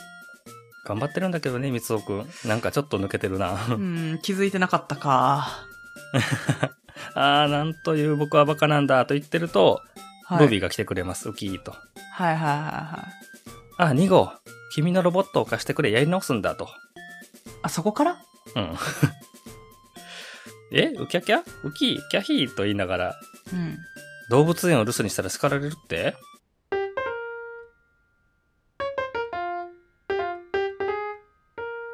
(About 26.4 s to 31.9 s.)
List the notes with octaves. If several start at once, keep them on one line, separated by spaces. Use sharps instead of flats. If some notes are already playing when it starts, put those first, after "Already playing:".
G4
C5
A#4
C#5
C5
A#4
F4
G4
F4
G4
G4
G#4
A#4